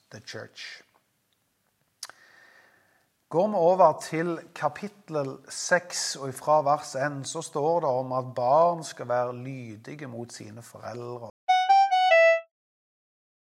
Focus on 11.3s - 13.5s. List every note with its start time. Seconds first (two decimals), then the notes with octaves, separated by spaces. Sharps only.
11.49 F#5
11.69 G5
11.91 F#5
12.11 E5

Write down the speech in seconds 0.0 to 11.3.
the church. Går vi over til kapittel 6, og fra vers 1, så står det om at barn skal være lydige mot sine foreldre,